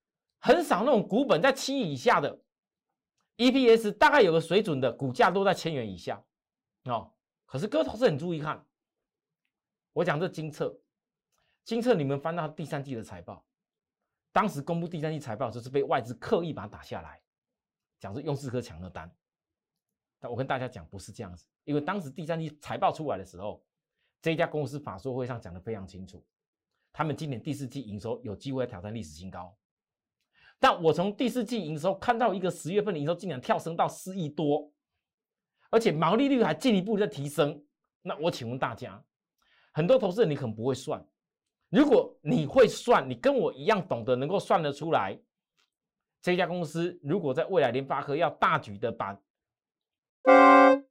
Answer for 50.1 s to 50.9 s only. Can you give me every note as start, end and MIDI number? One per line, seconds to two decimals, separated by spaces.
50.27 50.74 61
50.27 50.68 67
50.27 50.73 72
50.27 50.68 77
50.27 50.68 78